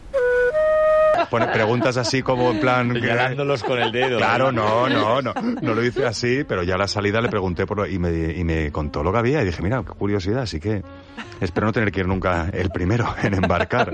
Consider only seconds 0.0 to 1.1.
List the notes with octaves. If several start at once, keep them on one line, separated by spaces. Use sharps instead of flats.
C#5
B4
D#5